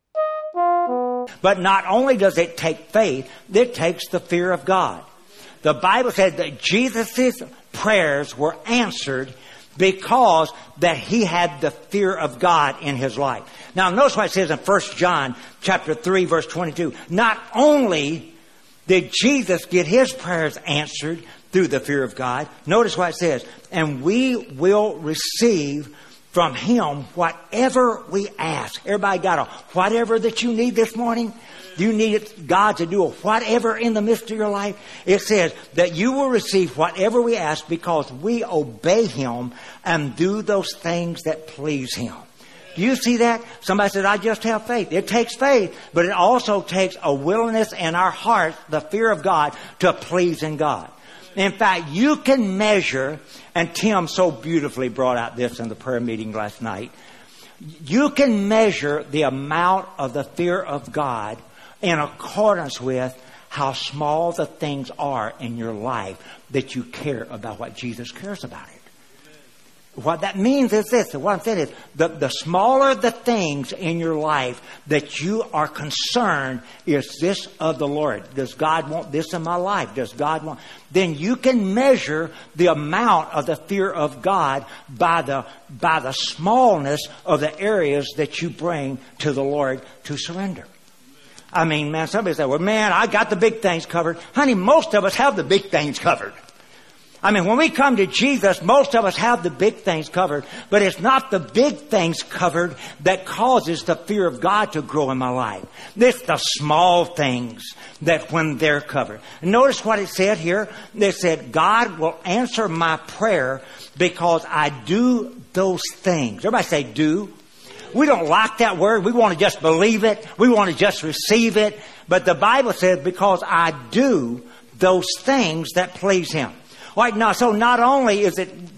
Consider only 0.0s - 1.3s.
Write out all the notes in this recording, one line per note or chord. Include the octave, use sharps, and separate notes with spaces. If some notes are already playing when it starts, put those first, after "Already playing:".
D#5
F4
B3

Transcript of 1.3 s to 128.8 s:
But not only does it take faith, it takes the fear of God. The Bible said that Jesus' prayers were answered because that he had the fear of God in his life. Now notice what it says in 1 John chapter 3 verse 22. Not only did Jesus get his prayers answered through the fear of God, notice what it says, and we will receive from Him whatever we ask. Everybody got a whatever that you need this morning? You need God to do a whatever in the midst of your life? It says that you will receive whatever we ask because we obey Him and do those things that please Him. Do you see that? Somebody said, I just have faith. It takes faith, but it also takes a willingness in our hearts, the fear of God, to please in God. In fact, you can measure, and Tim so beautifully brought out this in the prayer meeting last night. You can measure the amount of the fear of God in accordance with how small the things are in your life that you care about what Jesus cares about. What that means is this. What I'm saying is the, the smaller the things in your life that you are concerned is this of the Lord. Does God want this in my life? Does God want, then you can measure the amount of the fear of God by the, by the smallness of the areas that you bring to the Lord to surrender. I mean, man, somebody said, well, man, I got the big things covered. Honey, most of us have the big things covered. I mean, when we come to Jesus, most of us have the big things covered, but it's not the big things covered that causes the fear of God to grow in my life. It's the small things that when they're covered. notice what it said here. It said, God will answer my prayer because I do those things. Everybody say do. We don't like that word. We want to just believe it. We want to just receive it. But the Bible says, because I do those things that please Him. Right now, so not only is it